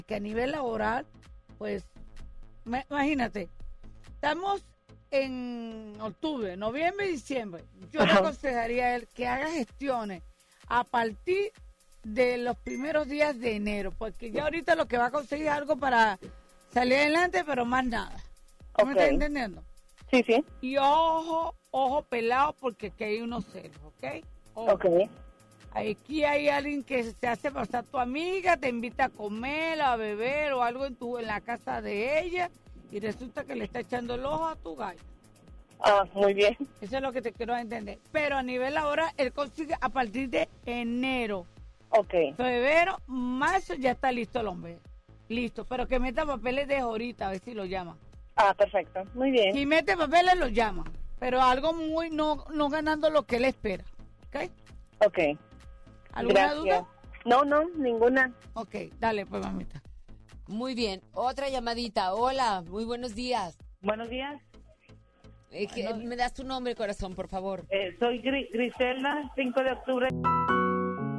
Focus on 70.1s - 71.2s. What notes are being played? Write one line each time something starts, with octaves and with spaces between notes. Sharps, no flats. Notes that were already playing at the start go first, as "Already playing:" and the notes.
Already playing: E2 B2 B3
B5 E6
F#2 F#3 B3 C#6 F#6
C#3 A3